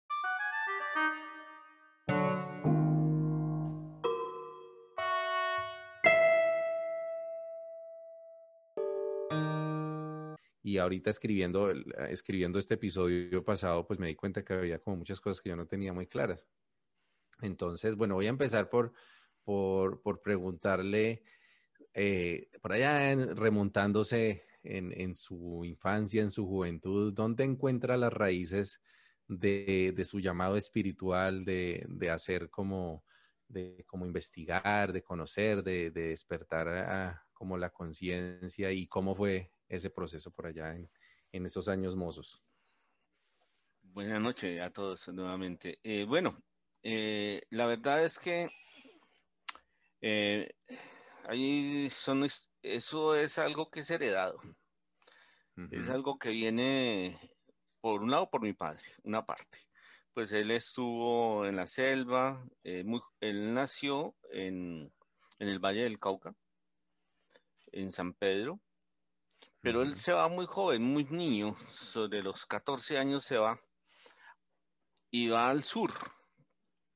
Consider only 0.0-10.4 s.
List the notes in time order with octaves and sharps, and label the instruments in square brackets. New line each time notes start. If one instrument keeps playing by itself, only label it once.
[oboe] D6
F#5
G#5
A5
G4
D5
D#4
[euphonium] D3 [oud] F#3
[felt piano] G#1 D#3 A#3 F4
[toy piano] F#4 A#4 D6
[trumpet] F#4 [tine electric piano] E5 C#6
[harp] E5 C7
[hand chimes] G4 A4 D5
[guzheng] D#3 [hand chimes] D6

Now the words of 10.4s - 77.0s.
Y ahorita escribiendo, escribiendo este episodio pasado, pues me di cuenta que había como muchas cosas que yo no tenía muy claras. Entonces, bueno, voy a empezar por, por, por preguntarle eh, por allá remontándose en, su infancia, en su juventud, ¿dónde encuentra las raíces de, su llamado espiritual, de, hacer como, de como investigar, de conocer, de, despertar como la conciencia y cómo fue ese proceso por allá en, esos años mozos? Buenas noches a todos nuevamente. Eh, bueno, eh, la verdad es que Ahí son, eso es algo que es heredado. Es algo que viene, por un lado, por mi padre, una parte. Pues él estuvo en la selva, eh, él nació en, el Valle del Cauca, en San Pedro, pero él se va muy joven, muy niño, sobre los 14 años se va y va al sur.